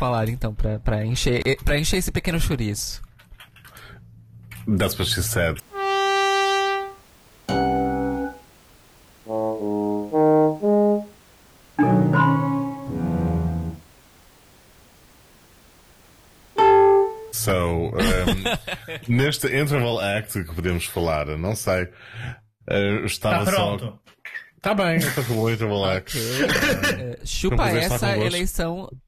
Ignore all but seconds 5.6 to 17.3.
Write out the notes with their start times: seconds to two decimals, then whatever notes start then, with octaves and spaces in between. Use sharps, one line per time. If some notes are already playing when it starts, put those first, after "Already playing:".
5.72 G4
7.49 C2 C4 C#4 B4 F#5
9.27 A2
9.59 G#2
10.13 D#3
10.62 G#3
11.79 B2 D#3 F#3 D4 A4
12.13 C#4 C5 B5 C6
12.88 F#1 E2 F3
16.58 G4 A4